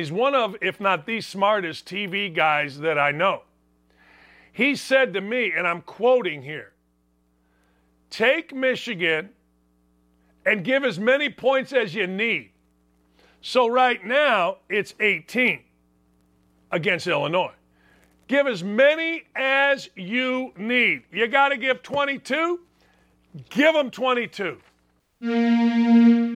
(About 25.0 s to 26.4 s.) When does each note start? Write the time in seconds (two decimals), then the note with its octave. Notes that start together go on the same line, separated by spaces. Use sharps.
25.21 A#3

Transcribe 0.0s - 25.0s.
he's one of, if not the smartest TV guys that I know. He said to me, and I'm quoting here take Michigan and give as many points as you need. So right now, it's 18 against Illinois. Give as many as you need. You got to give 22 Give them 22.